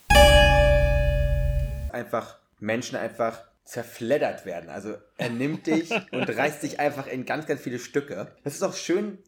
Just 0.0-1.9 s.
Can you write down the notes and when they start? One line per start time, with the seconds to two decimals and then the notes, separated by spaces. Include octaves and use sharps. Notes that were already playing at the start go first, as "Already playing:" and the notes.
0.10 D1 G1 C2 D5 G#5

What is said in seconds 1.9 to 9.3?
einfach Menschen einfach zerfleddert werden. Also er nimmt dich und reißt dich einfach in ganz, ganz viele Stücke. Das ist auch schön,